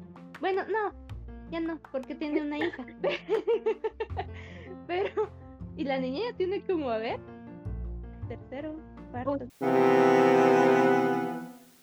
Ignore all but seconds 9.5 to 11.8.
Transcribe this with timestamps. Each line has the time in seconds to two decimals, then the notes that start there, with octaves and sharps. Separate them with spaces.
9.62 C3 E3 F3 B3